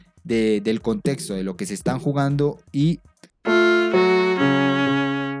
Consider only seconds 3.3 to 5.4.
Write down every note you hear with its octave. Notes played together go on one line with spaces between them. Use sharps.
A3 F4
F#3 F#4
C#3 C#4
C#3